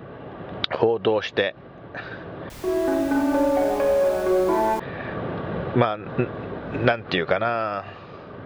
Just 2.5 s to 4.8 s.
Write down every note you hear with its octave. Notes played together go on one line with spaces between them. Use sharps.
E4 F#4
C#4
C#4 D4
C#5
G#3 F#5
C#5
F#3 C#5
F#4
A3 E4